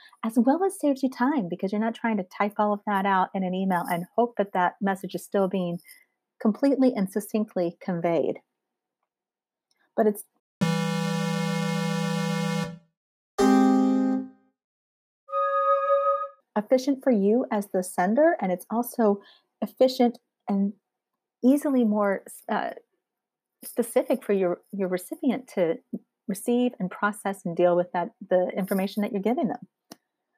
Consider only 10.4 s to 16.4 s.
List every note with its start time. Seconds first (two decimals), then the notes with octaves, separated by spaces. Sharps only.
10.61 E3 G3
13.39 G#3 C4 G4
15.29 C#5 D#6